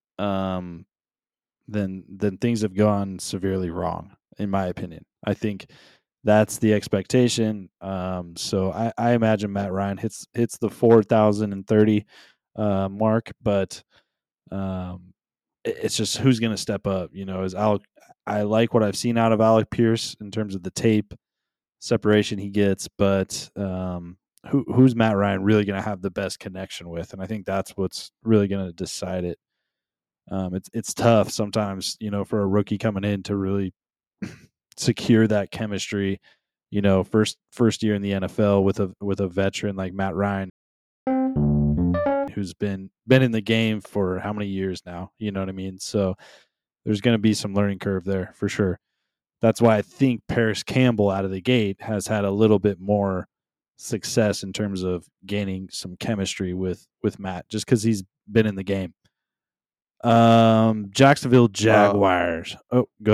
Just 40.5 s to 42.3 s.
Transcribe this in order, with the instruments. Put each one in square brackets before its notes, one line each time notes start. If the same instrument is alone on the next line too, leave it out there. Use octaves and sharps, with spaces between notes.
[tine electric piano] C4
D2
F2
D5
C#4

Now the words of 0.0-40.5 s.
um, then then things have gone severely wrong, in my opinion. I think that's the expectation. Um, so I, I imagine Matt Ryan hits hits the four thousand and thirty uh, mark, but um, it's just who's going to step up. You know, is Alec? I like what I've seen out of Alec Pierce in terms of the tape separation he gets, but um, who who's Matt Ryan really going to have the best connection with? And I think that's what's really going to decide it. Um, it's it's tough sometimes, you know, for a rookie coming in to really secure that chemistry. You know, first first year in the NFL with a with a veteran like Matt Ryan,